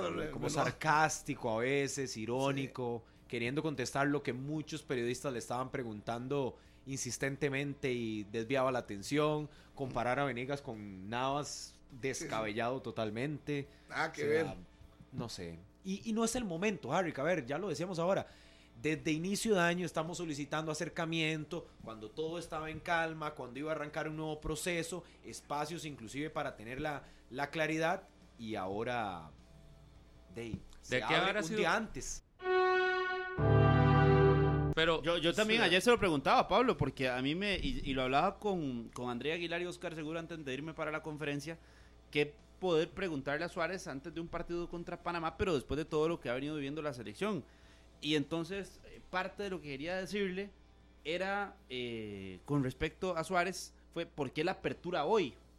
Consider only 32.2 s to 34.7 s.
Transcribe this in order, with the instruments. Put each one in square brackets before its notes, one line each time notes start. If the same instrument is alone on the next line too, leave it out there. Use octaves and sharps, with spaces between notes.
[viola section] F#4
[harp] D2 A2 [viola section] E3 B3 G4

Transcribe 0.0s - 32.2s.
como renovar. sarcástico a veces, irónico, queriendo contestar lo que muchos periodistas le estaban preguntando insistentemente y desviaba la atención, comparar a Venegas con Navas descabellado totalmente. Nada que O sea, ver. No sé. Y, y no es el momento, Harry, a ver, ya lo decíamos ahora. Desde inicio de año estamos solicitando acercamiento, cuando todo estaba en calma, cuando iba a arrancar un nuevo proceso, espacios inclusive para tener la, la claridad y ahora de, se ¿De qué habrá sido? día antes.